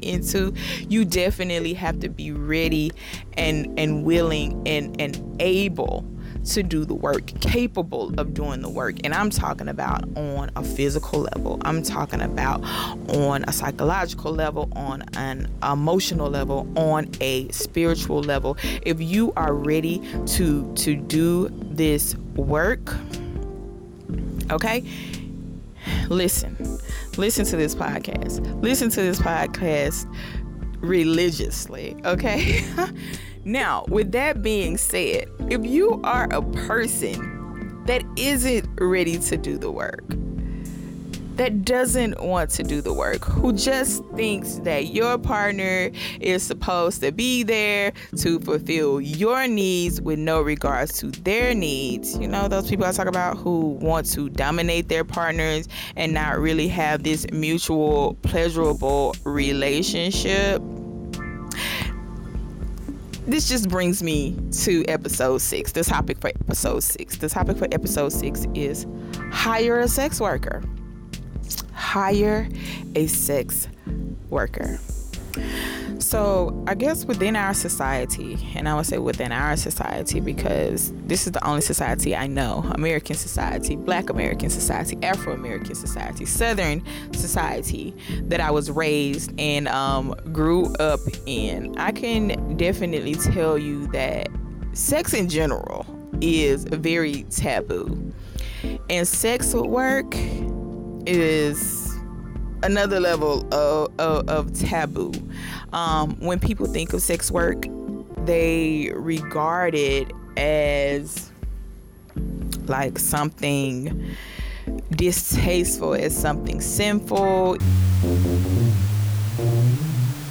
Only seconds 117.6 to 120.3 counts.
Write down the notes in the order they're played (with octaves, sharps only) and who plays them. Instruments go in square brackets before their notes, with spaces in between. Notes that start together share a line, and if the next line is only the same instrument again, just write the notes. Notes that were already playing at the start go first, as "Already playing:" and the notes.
Already playing: [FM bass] F#2
F2
F#2
F2
F#2
F#2
A#2
G#2
F#2
G#2
A#2
A#2
A#2
B2
D3
D#3
B2
D3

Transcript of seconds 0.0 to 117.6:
into you definitely have to be ready and and willing and and able to do the work, capable of doing the work. And I'm talking about on a physical level, I'm talking about on a psychological level, on an emotional level, on a spiritual level. If you are ready to to do this work, okay? Listen. Listen to this podcast. Listen to this podcast religiously, okay? Now, with that being said, if you are a person that isn't ready to do the work, that doesn't want to do the work, who just thinks that your partner is supposed to be there to fulfill your needs with no regards to their needs. You know, those people I talk about who want to dominate their partners and not really have this mutual, pleasurable relationship this just brings me to episode six. The topic for episode six. The topic for episode six is hire a sex worker. Hire a sex worker. So, I guess within our society, and I would say within our society because this is the only society I know American society, Black American society, Afro American society, Southern society that I was raised and um, grew up in. I can definitely tell you that sex in general is very taboo, and sex work is another level of, of, of taboo. Um, when people think of sex work, they regard it as like something distasteful as something sinful